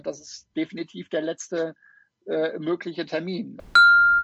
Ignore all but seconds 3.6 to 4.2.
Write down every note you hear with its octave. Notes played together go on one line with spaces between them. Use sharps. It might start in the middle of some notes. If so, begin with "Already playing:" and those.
F6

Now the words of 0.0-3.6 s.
Das ist definitiv der letzte äh, mögliche Termin.